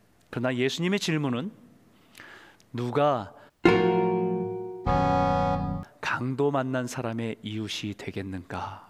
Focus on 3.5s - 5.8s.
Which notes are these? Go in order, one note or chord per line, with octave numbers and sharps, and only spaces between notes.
A2 F3 F#3 F4 F#4 A#4
D#1 F#2 B3 C#4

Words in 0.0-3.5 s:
그러나 예수님의 질문은 누가